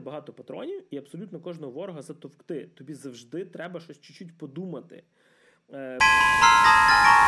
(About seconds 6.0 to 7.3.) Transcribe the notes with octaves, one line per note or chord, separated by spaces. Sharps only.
A5 C6 G#6 B6 D7 D#7
B5
A#5 C6 E6 F6 C7
A5 B5 D#6 G#6 A#6
G#5 F6 A6
A5 A#5 C#6 A#6 D7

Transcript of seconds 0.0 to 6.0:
багато патронів і абсолютно кожного ворога затовкти. Тобі завжди треба щось чуть-чуть подумати. Е,